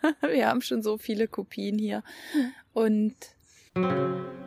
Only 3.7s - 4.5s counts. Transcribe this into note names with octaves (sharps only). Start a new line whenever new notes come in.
F#3
C4
C#3
C4